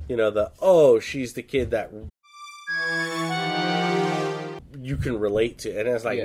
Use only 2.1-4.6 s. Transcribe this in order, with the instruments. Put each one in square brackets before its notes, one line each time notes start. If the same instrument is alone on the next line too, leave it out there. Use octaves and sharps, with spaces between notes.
[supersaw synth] D6
[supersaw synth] E3 C#6 A6 [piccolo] G#6
[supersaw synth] D#3 F3 G4 [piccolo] F#5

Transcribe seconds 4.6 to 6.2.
you can relate to, and it's like Yeah.